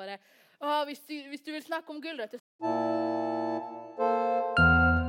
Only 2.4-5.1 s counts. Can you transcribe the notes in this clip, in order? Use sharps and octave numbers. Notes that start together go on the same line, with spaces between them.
A#2 E4 A5
A#3 A4 C5
E2 B3 C5 F6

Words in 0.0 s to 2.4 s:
bare hvis du, hvis du, vil snakke om gulrøtter,